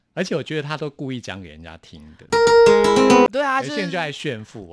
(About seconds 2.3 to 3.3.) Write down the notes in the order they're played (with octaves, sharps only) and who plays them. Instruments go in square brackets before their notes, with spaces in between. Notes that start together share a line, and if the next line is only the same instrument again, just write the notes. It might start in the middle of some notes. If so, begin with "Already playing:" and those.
[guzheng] A#4
A#4
G#3
E4
C4
B3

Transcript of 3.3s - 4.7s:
对啊，就是有些人就爱炫富、啊。